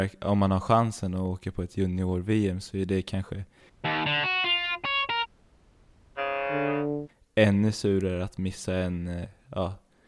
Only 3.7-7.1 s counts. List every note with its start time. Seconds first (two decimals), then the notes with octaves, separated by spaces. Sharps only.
3.85 D#2
4.06 D3
4.23 F#4
4.44 F4
4.85 C#5
5.10 A#4
6.16 G#2 C#3
6.50 D3